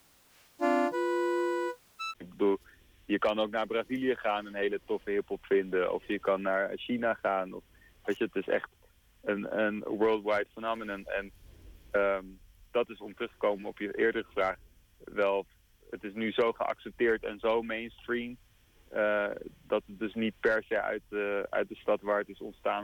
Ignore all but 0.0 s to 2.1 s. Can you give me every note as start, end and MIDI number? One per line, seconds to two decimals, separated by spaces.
0.61 0.86 60
0.61 0.88 62
0.61 0.88 65
0.92 1.67 65
0.92 1.70 71
2.00 2.10 88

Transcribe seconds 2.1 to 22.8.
Ik bedoel, je kan ook naar Brazilië gaan en een hele toffe hip-hop vinden. Of je kan naar China gaan. Of, weet je, het is echt een, een worldwide phenomenon. En um, dat is om terug te komen op je eerdere vraag. Wel, het is nu zo geaccepteerd en zo mainstream. Uh, dat het dus niet per se uit de, uit de stad waar het is ontstaan